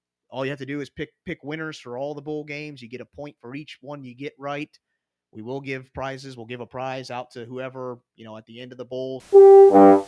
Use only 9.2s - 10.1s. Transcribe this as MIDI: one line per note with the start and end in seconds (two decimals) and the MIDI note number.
9.34 9.65 67
9.71 9.92 43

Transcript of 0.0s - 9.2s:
All you have to do is pick pick winners for all the bowl games. You get a point for each one you get right. We will give prizes. We'll give a prize out to whoever you know at the end of the bowl